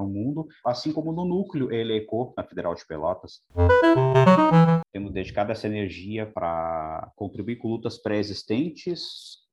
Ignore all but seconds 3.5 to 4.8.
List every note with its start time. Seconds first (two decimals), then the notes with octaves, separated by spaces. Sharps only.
3.57 F2
3.69 B4
3.83 E4
3.96 C3
4.14 C3
4.26 F#3
4.37 D#4
4.51 E3
4.67 E3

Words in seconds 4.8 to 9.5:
temos dedicado essa energia para contribuir com lutas pré-existentes